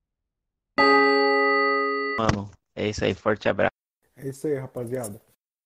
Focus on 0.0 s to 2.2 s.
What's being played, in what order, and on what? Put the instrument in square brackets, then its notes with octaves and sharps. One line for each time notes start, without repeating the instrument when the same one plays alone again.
[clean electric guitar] C#4 [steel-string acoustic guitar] G4 G#4 [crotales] D#6 B6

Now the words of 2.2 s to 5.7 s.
amam. É isso aí, forte abraço. É isso aí, rapaziada.